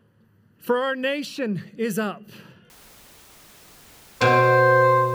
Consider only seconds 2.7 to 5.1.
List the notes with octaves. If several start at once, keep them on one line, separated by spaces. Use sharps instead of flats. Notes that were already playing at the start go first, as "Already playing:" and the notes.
B2 C5